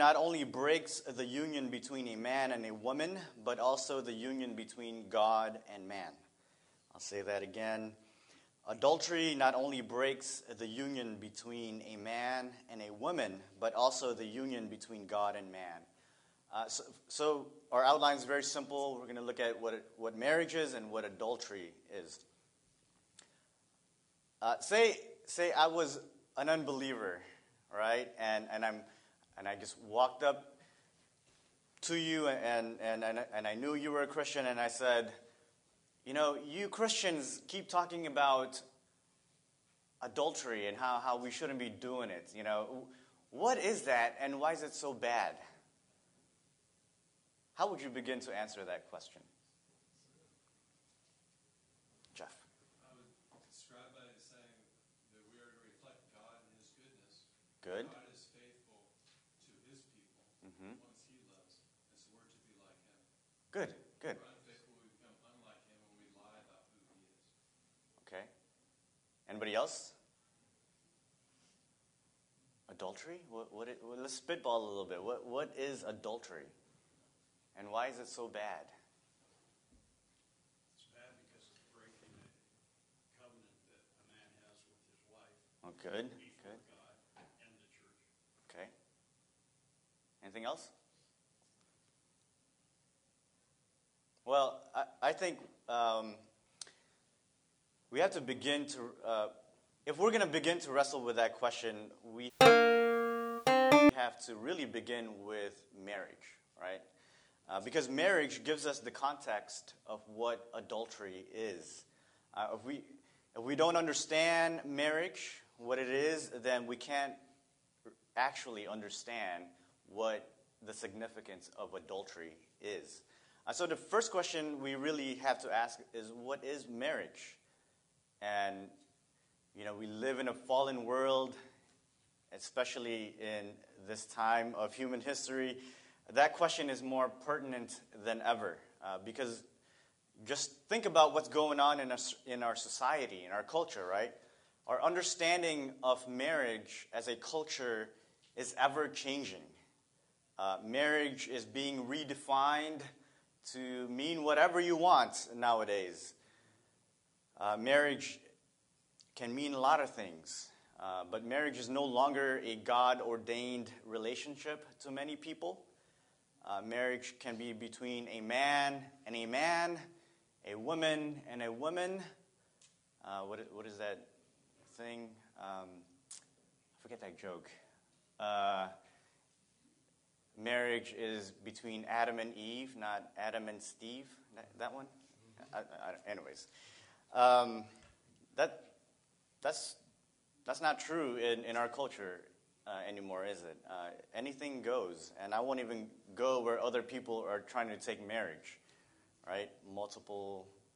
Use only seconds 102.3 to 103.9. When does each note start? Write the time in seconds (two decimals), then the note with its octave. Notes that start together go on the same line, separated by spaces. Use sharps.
102.41 C4
102.45 A#3
103.47 C4
103.72 D4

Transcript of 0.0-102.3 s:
not only breaks the union between a man and a woman, but also the union between God and man. I'll say that again. Adultery not only breaks the union between a man and a woman, but also the union between God and man. Uh, so, so, our outline is very simple. We're going to look at what, what marriage is and what adultery is. Uh, say say I was an unbeliever, right? And, and, I'm, and I just walked up to you and, and, and, and I knew you were a Christian and I said, you know, you Christians keep talking about adultery and how, how we shouldn't be doing it. You know, what is that and why is it so bad? How would you begin to answer that question? Good. God is faithful to his people, mm-hmm. ones he loves, and so we're to be like him. Good, good. We're unfaithful, we become unlike him when we lie about who he is. Okay. Anybody else? Adultery? What, what it, well, let's spitball a little bit. What, what is adultery? And why is it so bad? It's bad because it's breaking the covenant that a man has with his wife. Oh, good, good. Okay. Anything else? Well, I, I think um, we have to begin to, uh, if we're going to begin to wrestle with that question, we